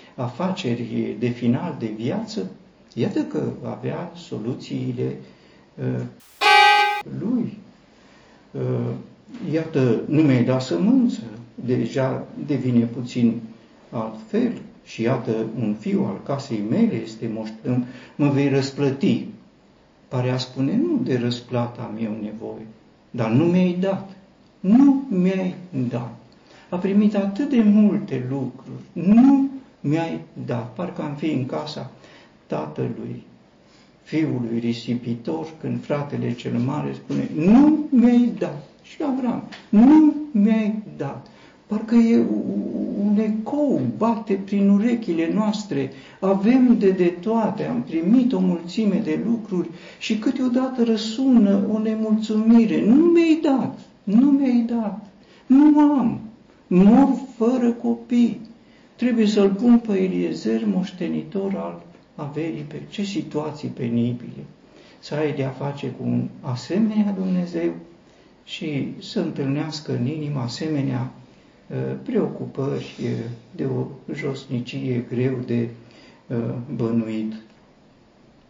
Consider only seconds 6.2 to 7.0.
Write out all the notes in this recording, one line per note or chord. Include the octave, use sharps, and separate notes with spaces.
G4 G#4